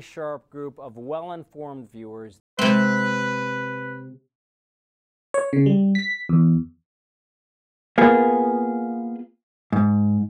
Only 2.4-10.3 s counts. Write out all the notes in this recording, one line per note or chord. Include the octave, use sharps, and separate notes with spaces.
C3 G#3 C4 B4
C#5
C#3
G3
B6
E2
A#3 B3 F4 G#4
G#2